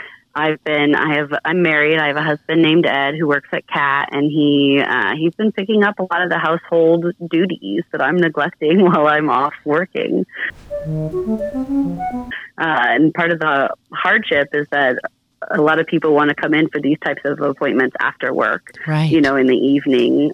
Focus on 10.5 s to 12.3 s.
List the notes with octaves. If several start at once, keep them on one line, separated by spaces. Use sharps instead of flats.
D5
D#3
F#4
A3
D5
C4
C#4
F3
F#5
B3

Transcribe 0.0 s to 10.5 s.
I've been, I have, I'm married. I have a husband named Ed who works at CAT, and he uh, he's been picking up a lot of the household duties that I'm neglecting while I'm off working.